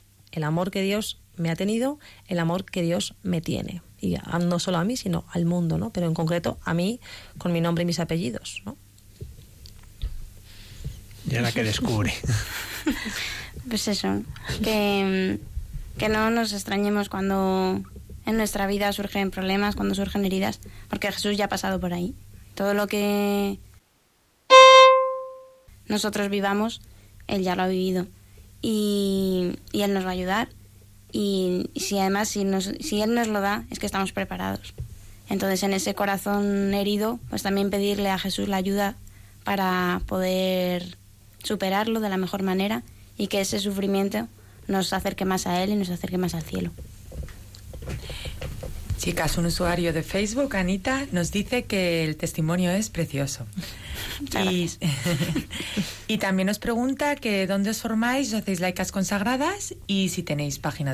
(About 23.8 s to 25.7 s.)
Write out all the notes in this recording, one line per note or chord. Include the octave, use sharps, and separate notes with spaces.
C5